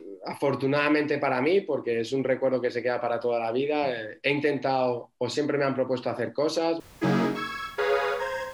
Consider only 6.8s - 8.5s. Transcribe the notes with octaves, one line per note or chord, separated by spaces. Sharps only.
C#3 F#3 A#3 D#4 E4 G#4
C#6 E6 G#6
G#4 B4 C#5 F5 A#5 D#6
C5 A#5 G#6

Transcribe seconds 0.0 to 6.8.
afortunadamente para mí, porque es un recuerdo que se queda para toda la vida, eh, he intentado o siempre me han propuesto hacer cosas.